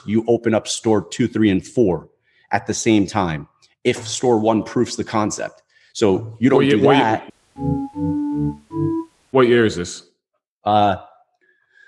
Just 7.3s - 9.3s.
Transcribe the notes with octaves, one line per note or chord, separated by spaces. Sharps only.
E2 C#3 E3 C#4
F#2 E3 D4
D2 D3
G2 D3 E4